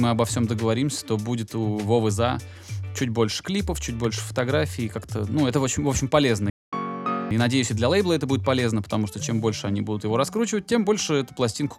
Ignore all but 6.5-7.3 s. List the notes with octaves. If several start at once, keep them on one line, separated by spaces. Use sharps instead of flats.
C#3 F#3 A#3 C#6
C#3 F#3 A#3 D#6